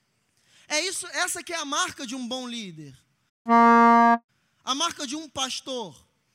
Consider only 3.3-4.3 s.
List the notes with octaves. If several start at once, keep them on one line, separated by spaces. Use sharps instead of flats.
A#3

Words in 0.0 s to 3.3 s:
É isso, essa que é a marca de um bom líder.